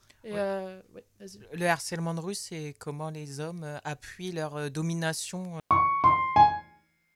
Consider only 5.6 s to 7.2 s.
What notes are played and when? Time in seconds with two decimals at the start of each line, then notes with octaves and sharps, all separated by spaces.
5.71 C#6
6.04 C6
6.36 G#5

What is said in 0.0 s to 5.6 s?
Et Ouais. euh, ouais. Le harcèlement de rue, c'est comment les hommes appuient leur domination.